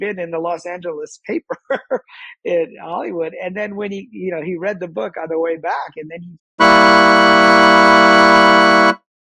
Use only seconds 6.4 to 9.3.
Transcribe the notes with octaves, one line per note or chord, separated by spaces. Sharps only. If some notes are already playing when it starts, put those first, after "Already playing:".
G3 A#3 E4 B5 C#6 F#6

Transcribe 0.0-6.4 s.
been in the Los Angeles paper in Hollywood. And then when he, you know, he read the book on the way back and then he